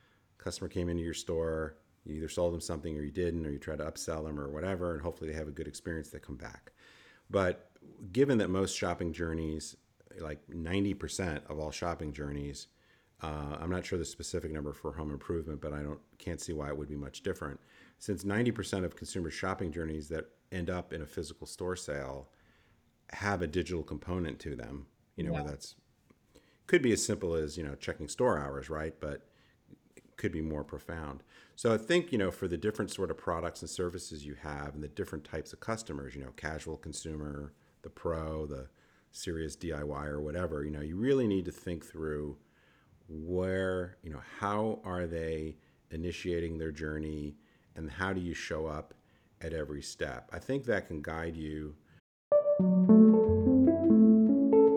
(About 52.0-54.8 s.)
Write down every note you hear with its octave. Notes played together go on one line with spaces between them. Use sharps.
D5
F#3
A3
A4
F#2
C4
E4
A3
C#4
A4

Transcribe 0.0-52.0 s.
customer came into your store, you either sold them something or you didn't, or you tried to upsell them or whatever, and hopefully they have a good experience, they come back. But given that most shopping journeys, like 90% of all shopping journeys, uh, I'm not sure the specific number for home improvement, but I don't can't see why it would be much different. Since 90% of consumer shopping journeys that end up in a physical store sale have a digital component to them, you know, yeah. whether that's could be as simple as you know checking store hours, right? But could be more profound. So I think you know for the different sort of products and services you have and the different types of customers, you know, casual consumer, the pro, the serious DIY or whatever, you know, you really need to think through where, you know, how are they initiating their journey and how do you show up at every step. I think that can guide you